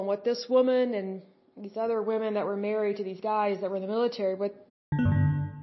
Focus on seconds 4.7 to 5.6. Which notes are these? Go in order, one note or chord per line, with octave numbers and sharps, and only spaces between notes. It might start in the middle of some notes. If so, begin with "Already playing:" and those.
D3
B3
G2
D3